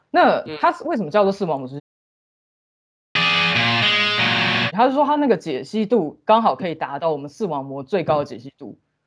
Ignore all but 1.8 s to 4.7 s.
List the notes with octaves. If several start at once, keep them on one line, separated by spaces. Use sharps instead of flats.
G#4 D5
A#2
G#3
A#2 F#3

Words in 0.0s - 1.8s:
那它为什么叫做视网膜机？